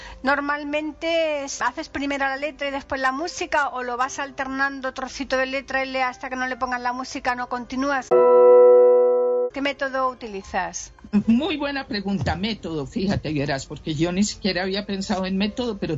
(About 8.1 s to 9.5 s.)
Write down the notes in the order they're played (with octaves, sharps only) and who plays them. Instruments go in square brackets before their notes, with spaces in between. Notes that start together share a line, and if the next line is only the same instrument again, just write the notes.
[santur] B3 F#4 B4 E5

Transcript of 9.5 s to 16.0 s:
¿Qué método utilizas? Muy buena pregunta, método, fíjate, verás, porque yo ni siquiera había pensado en método, pero